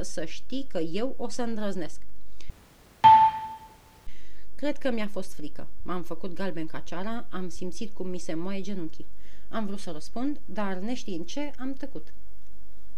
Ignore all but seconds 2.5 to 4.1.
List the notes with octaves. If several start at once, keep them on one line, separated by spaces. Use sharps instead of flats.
A5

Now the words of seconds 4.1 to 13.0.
Cred că mi-a fost frică. M-am făcut galben ca ceara, am simțit cum mi se moaie genunchii. Am vrut să răspund, dar neștiind ce, am tăcut.